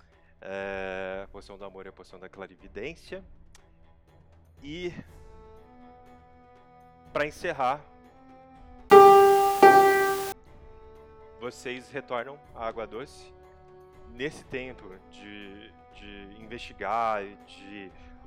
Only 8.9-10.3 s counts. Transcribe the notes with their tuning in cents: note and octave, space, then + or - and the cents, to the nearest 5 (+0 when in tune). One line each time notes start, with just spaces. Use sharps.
G4 +15
G4 -5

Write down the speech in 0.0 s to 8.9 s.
É, a poção do amor e a poção da clarividência. E para encerrar,